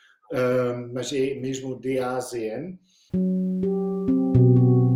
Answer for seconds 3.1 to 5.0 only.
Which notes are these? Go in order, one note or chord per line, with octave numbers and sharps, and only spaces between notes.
F#3
G4
C4
B2
F#4